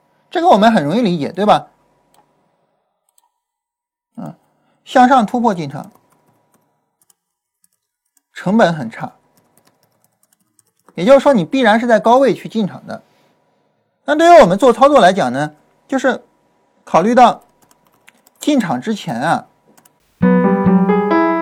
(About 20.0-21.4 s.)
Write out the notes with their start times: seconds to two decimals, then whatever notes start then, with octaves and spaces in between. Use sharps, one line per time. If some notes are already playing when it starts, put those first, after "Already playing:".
20.22 F#3 B3
20.44 G3
20.66 F#3 G3
20.89 G#4
21.11 E4